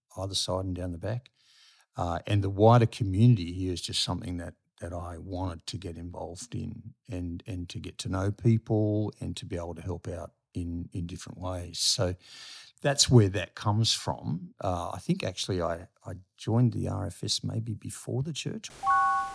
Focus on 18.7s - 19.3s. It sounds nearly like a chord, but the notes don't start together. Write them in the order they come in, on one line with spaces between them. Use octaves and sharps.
G5 C#6 F#6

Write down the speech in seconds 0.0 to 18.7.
either side and down the back. Uh, and the wider community here is just something that that I wanted to get involved in and and to get to know people and to be able to help out in in different ways. So that's where that comes from. Uh, I think actually I I joined the RFS maybe before the church.